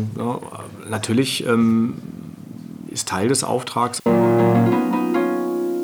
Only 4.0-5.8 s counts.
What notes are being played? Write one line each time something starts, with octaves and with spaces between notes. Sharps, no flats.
A#2 D#3 F#3
D#3
F#3 A#3
A#3 C#4
F4
B3 D#4
B3 D#4
C#4 F4